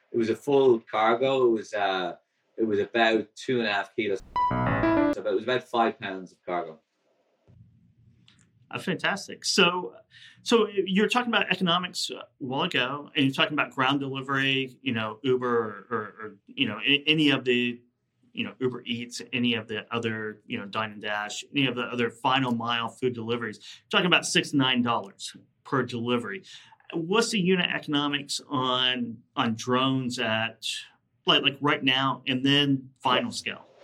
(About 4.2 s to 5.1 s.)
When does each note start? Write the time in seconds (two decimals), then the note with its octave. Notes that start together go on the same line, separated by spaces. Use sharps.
4.36 B5
4.51 B1
4.66 A1
4.83 E4
4.97 D4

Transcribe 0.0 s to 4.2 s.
it was a full cargo. It was uh, it was about two and a half kilos.